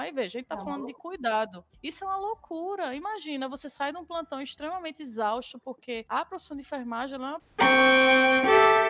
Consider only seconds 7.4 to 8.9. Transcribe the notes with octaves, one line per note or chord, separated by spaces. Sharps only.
C4 G5 C#6
G4 A4 E5